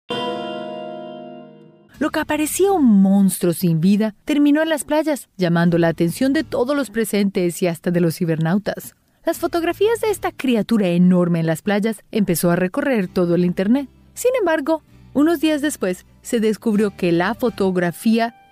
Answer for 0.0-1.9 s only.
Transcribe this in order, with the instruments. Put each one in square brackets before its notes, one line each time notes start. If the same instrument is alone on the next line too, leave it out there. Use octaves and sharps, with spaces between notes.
[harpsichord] D#3 G#3 E4 [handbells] B3 D#5 [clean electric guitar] F4 [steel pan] B4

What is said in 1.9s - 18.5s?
Lo que parecía un monstruo sin vida terminó en las playas, llamando la atención de todos los presentes y hasta de los cibernautas. Las fotografías de esta criatura enorme en las playas empezó a recorrer todo el Internet. Sin embargo, unos días después se descubrió que la fotografía